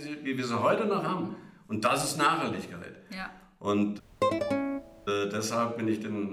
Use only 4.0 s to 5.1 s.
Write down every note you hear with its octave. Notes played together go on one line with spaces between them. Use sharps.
C5
E4
D5
C#4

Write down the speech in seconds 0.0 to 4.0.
sie, wie wir sie heute noch haben. Und das ist Nachhaltigkeit. Ja. Und